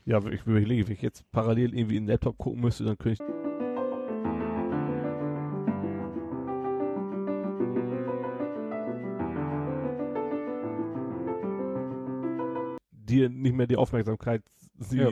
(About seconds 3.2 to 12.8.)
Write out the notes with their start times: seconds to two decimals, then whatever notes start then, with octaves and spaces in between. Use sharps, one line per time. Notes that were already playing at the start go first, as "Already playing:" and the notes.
Already playing: D4
3.28 E3
3.44 D4
3.60 B3
3.76 C5
3.92 C5
4.08 A3
4.24 E2
4.40 A3
4.56 F2
4.72 D3
4.88 B3
5.04 D4
5.20 D3
5.35 D3
5.51 G3
5.67 G2
5.83 E3
5.99 E2
6.16 E3
6.31 C3
6.47 G4
6.64 G4
6.80 D4
6.96 G3
7.12 G3
7.27 D4
7.44 G3
7.60 B2
7.76 B2
7.92 C4
8.07 B4
8.23 B4
8.40 D4
8.56 A3
8.71 E5
8.87 B2
9.03 G3
9.19 E2
9.36 D3
9.51 D3
9.67 C4
9.84 B3
9.99 D4
10.15 A4
10.31 D4
10.47 B3
10.62 A2
10.79 E3
10.95 C3
11.11 F2
11.27 A4
11.43 G3
11.59 C4
11.75 C3
11.91 C3
12.07 C3
12.23 E4
12.39 B4
12.55 B4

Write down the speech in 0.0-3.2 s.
Ja, ich überlege, wenn ich jetzt parallel irgendwie in den Laptop gucken müsste, dann könnte